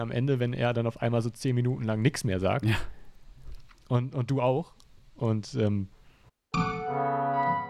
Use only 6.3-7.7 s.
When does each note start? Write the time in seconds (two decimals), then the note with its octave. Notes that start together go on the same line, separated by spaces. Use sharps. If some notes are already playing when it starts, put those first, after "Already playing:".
6.54 A4 F#5 D6
6.87 C#3 B3
7.33 B5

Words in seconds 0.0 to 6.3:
am Ende, wenn er dann auf einmal so zehn Minuten lang nichts mehr sagt. Ja. Und, und du auch. Und ähm,